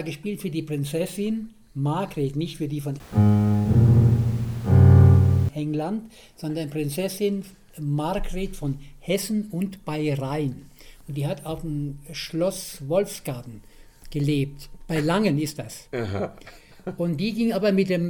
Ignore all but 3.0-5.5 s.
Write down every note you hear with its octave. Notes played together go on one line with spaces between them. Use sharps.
G#2
F1 A#2
F#2 C3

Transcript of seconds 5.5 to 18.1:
England, sondern Prinzessin Margret von Hessen und bei Rhein. Und die hat auf dem Schloss Wolfsgarten gelebt. Bei Langen ist das. Aha. Und die ging aber mit dem,